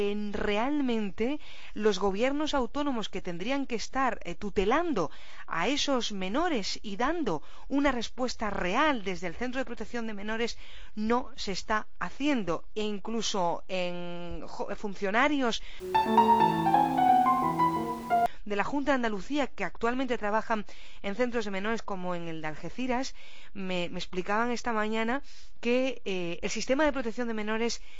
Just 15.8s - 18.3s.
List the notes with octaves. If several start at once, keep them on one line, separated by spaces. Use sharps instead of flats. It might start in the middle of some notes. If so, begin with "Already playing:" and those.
Already playing: F#3
A5
A3
A#5
E3 A5
G5
C4 G#5
F#5
B3 G5
C6
E3 B5
B5
A#3
A#3 F5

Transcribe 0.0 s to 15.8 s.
realmente los gobiernos autónomos que tendrían que estar eh, tutelando a esos menores y dando una respuesta real desde el Centro de Protección de Menores no se está haciendo. E incluso en funcionarios